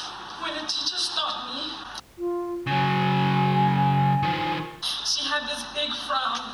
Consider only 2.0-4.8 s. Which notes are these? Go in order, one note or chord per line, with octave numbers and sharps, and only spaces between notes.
F4
C#3 F#3 G#5
D#3 F3